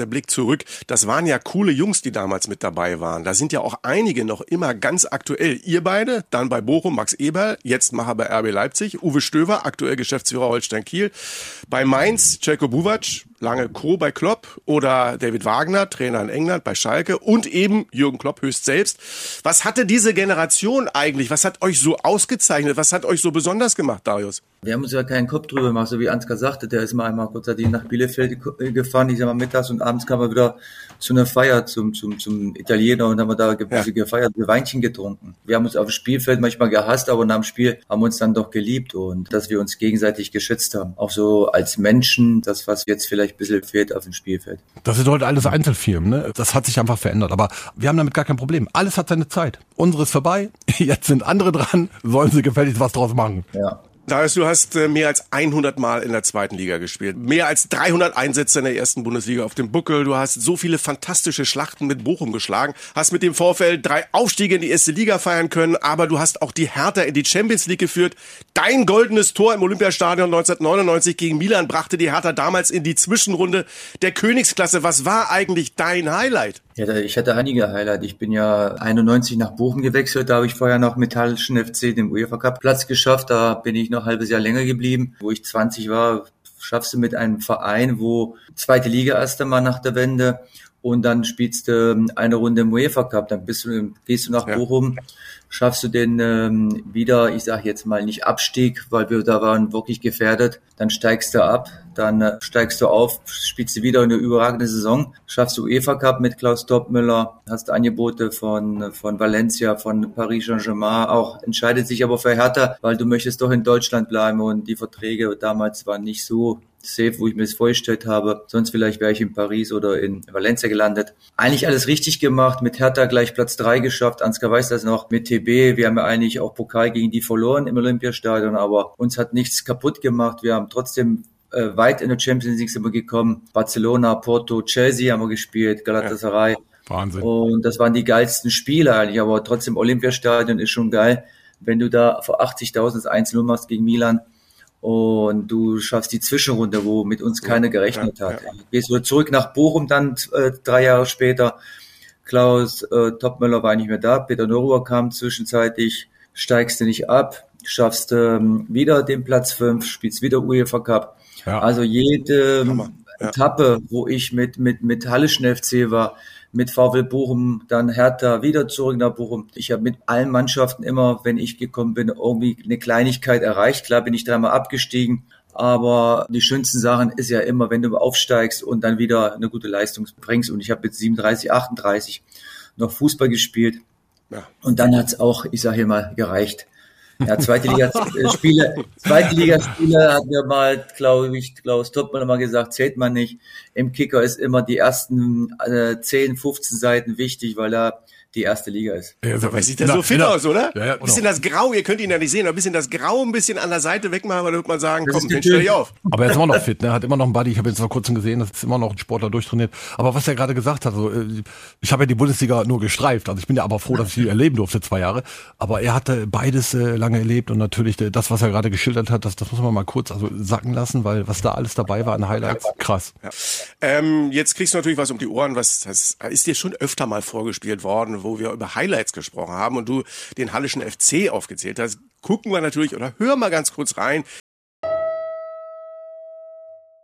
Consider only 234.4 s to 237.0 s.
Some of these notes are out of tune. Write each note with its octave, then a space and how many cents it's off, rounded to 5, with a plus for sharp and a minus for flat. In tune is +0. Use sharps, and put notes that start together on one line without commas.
E5 -35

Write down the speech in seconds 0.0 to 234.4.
Blick zurück. Das waren ja coole Jungs, die damals mit dabei waren. Da sind ja auch einige noch immer ganz aktuell. Ihr beide, dann bei Bochum Max Eberl, jetzt Macher bei RB Leipzig, Uwe Stöver, aktuell Geschäftsführer Holstein Kiel. Bei Mainz, Celko Buvac, lange Co. bei Klopp oder David Wagner, Trainer in England bei Schalke und eben Jürgen Klopp höchst selbst. Was hatte diese Generation eigentlich? Was hat euch so ausgezeichnet? Was hat euch so besonders gemacht, Darius? Wir haben uns ja keinen Kopf drüber gemacht, so wie Ansgar sagte, der ist mal einmal kurzzeitig nach Bielefeld ge- gefahren, ich sag mal mittags und abends kam er wieder zu einer Feier zum, zum, zum Italiener und haben wir da ge Ja. gefeiert, wir Weinchen getrunken. Wir haben uns auf dem Spielfeld manchmal gehasst, aber nach dem Spiel haben wir uns dann doch geliebt und dass wir uns gegenseitig geschützt haben. Auch so als Menschen, das was jetzt vielleicht ein bisschen fehlt auf dem Spielfeld. Das sind heute alles Einzelfirmen, ne? Das hat sich einfach verändert. Aber wir haben damit gar kein Problem. Alles hat seine Zeit. Unsere ist vorbei. Jetzt sind andere dran. Sollen sie gefälligst was draus machen. Ja. Darius, du hast äh, mehr als 100 Mal in der zweiten Liga gespielt. Mehr als 300 Einsätze in der ersten Bundesliga auf dem Buckel. Du hast so viele fantastische Schlachten mit Bochum geschlagen. Hast mit dem Vorfeld drei Aufstiege in die erste Liga feiern können. Aber du hast auch die Hertha in die Champions League geführt. Dein goldenes Tor im Olympiastadion 1999 gegen Milan brachte die Hertha damals in die Zwischenrunde der Königsklasse. Was war eigentlich dein Highlight? Ja, ich hatte einige Highlights. Ich bin ja 91 nach Bochum gewechselt. Da habe ich vorher noch Metallischen FC den UEFA Cup Platz geschafft. Da bin ich noch ein halbes Jahr länger geblieben. Wo ich 20 war, schaffst du mit einem Verein, wo zweite Liga erst einmal nach der Wende und dann spielst du eine Runde im UEFA Cup. Dann bist du, gehst du nach ja. Bochum, schaffst du den ähm, wieder, ich sage jetzt mal nicht Abstieg, weil wir da waren wirklich gefährdet. Dann steigst du ab, dann äh, steigst du auf, spielst du wieder eine überragende Saison, schaffst du UEFA Cup mit Klaus Doppmüller, hast Angebote von, von Valencia, von Paris Saint-Germain, auch entscheidet sich aber für Hertha, weil du möchtest doch in Deutschland bleiben und die Verträge damals waren nicht so safe, wo ich mir das vorgestellt habe. Sonst vielleicht wäre ich in Paris oder in Valencia gelandet. Eigentlich alles richtig gemacht, mit Hertha gleich Platz drei geschafft. Ansgar weiß das noch, mit TB. Wir haben ja eigentlich auch Pokal gegen die verloren im Olympiastadion, aber uns hat nichts kaputt gemacht. Wir haben trotzdem äh, weit in der Champions League sind wir gekommen. Barcelona, Porto, Chelsea haben wir gespielt, Galatasaray. Wahnsinn. Und das waren die geilsten Spiele eigentlich, aber trotzdem Olympiastadion ist schon geil. Wenn du da vor 80.000 das 1-0 machst gegen Milan, und du schaffst die Zwischenrunde, wo mit uns keiner gerechnet ja, hat. Ja. Gehst du zurück nach Bochum dann äh, drei Jahre später. Klaus äh, Topmöller war nicht mehr da, Peter Neuruhr kam zwischenzeitlich, steigst du nicht ab, schaffst ähm, wieder den Platz fünf, spielst wieder UEFA Cup. Ja. Also jede Etappe, wo ich mit, mit, mit Hallischen FC war, mit VW Bochum, dann Hertha, wieder zurück nach Bochum. Ich habe mit allen Mannschaften immer, wenn ich gekommen bin, irgendwie eine Kleinigkeit erreicht. Klar bin ich dreimal abgestiegen, aber die schönsten Sachen ist ja immer, wenn du aufsteigst und dann wieder eine gute Leistung bringst. Und ich habe mit 37, 38 noch Fußball gespielt. Ja. Und dann hat's auch, ich sage hier mal, gereicht. Ja, zweite Liga-Spiele, zweite Liga-Spiele hat mir mal, glaube ich, Klaus Toppmann mal gesagt, zählt man nicht. Im Kicker ist immer die ersten äh, 10, 15 Seiten wichtig, weil da die erste Liga ist. Ja, so, sieht das so fit aus, oder? Ja, ja, ein bisschen das Grau, ihr könnt ihn ja nicht sehen, aber ein bisschen das Grau ein bisschen an der Seite wegmachen, dann wird man sagen, das komm, den stell dich auf. Aber er ist immer noch fit, ne? hat immer noch einen Buddy, ich habe jetzt vor kurzem gesehen, das ist immer noch ein Sportler durchtrainiert. Aber was er gerade gesagt hat, so, äh, ich habe ja die Bundesliga nur gestreift, also ich bin ja aber froh, dass ich sie erleben durfte, zwei Jahre. Aber er hatte beides äh, lange erlebt und natürlich äh, das, was er gerade geschildert hat, das, das muss man mal kurz also sacken lassen, weil was da alles dabei war an Highlights, krass. Ja. Ähm, jetzt kriegst du natürlich was um die Ohren, was das ist dir schon öfter mal vorgespielt worden, wo wir über Highlights gesprochen haben und du den Hallischen FC aufgezählt hast, gucken wir natürlich oder hören mal ganz kurz rein